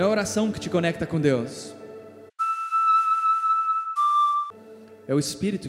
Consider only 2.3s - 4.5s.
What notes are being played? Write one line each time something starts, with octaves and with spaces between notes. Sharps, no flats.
E6
D6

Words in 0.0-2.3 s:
é a oração que te conecta com Deus,